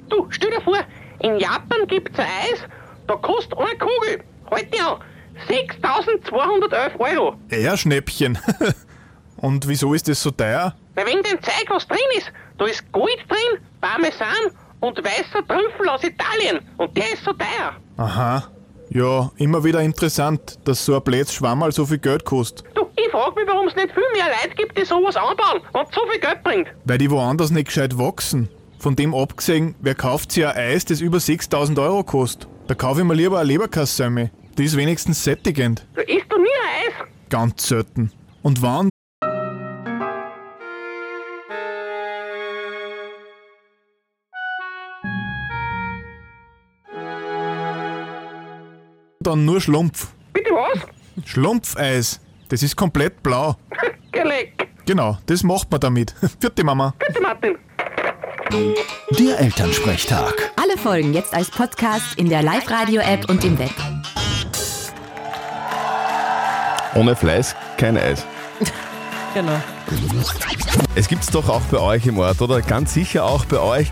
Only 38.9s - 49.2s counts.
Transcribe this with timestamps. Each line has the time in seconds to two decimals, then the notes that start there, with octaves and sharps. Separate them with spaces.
39.22 C3 F#3 G3 D#5 E6
39.86 A#3 G#6 C#7
40.00 G4 E5 G5 G#5 C6 D#6
40.61 F4 A#4
41.50 G#3 A4
41.87 G#4
42.33 C#6
44.35 F#5
44.59 F#4
45.04 A#2 F#3 G3 G#5
45.25 C#2 C3 D#3
45.50 C#2 B2 A#4
45.69 A1 D#2 F#3
46.89 E3 G#4 F#5 G#5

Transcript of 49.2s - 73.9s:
dann nur Schlumpf. Bitte was? Schlumpfeis. Das ist komplett blau. Geleck. Genau, das macht man damit. Vierte Mama. Bitte, Martin. Der Elternsprechtag. Alle Folgen jetzt als Podcast in der Live-Radio-App und im Web. Ohne Fleiß kein Eis. Genau. Es gibt's doch auch bei euch im Ort, oder? Ganz sicher auch bei euch